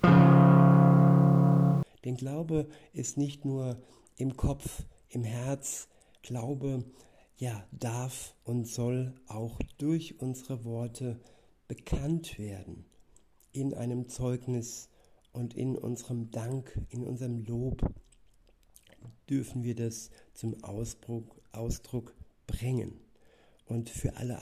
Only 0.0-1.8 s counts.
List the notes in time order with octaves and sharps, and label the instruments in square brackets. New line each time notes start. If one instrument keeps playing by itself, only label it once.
[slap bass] C#3 F3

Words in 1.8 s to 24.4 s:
Denn Glaube ist nicht nur im Kopf, im Herz. Glaube, ja, darf und soll auch durch unsere Worte bekannt werden. In einem Zeugnis und in unserem Dank, in unserem Lob dürfen wir das zum Ausdruck, Ausdruck bringen. Und für alle